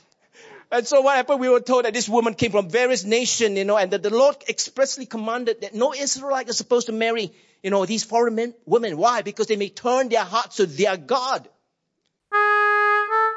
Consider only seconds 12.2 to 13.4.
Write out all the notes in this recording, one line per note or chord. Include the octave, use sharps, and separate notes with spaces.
G#4
A4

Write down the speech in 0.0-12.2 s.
And so what happened? We were told that this woman came from various nations, you know, and that the Lord expressly commanded that no Israelite is supposed to marry, you know, these foreign men, women. Why? Because they may turn their hearts to their God.